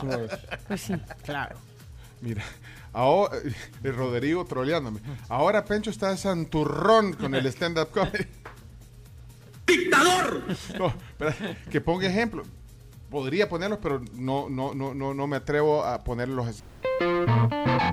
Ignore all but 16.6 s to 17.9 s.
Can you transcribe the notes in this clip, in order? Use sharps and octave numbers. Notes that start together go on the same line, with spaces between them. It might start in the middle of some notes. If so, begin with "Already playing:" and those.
C5
F4 C5
A#2 A3 A#5
D4
C3 B3 E4 B4 C5 A5
F2 B3 F#5 G#5 A5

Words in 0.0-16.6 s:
modos. Pues sí. Claro. Mira, ahora, eh, Rodrigo troleándome. Ahora Pencho está santurrón con el stand-up comedy. ¡Dictador! No, pero que ponga ejemplo. Podría ponerlos, pero no, no, no, no, no me atrevo a poner los